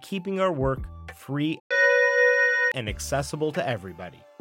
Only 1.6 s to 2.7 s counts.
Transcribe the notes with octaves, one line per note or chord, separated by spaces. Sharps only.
B4 C#5 A#6